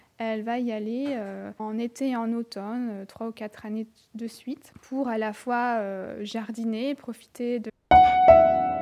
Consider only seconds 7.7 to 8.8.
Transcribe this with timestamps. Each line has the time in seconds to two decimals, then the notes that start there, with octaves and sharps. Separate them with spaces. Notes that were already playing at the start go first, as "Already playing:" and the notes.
7.91 F#5
8.28 E5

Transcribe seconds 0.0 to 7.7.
elle va y aller euh, en été et en automne, euh, trois ou quatre années de suite, pour à la fois euh, jardiner, profiter de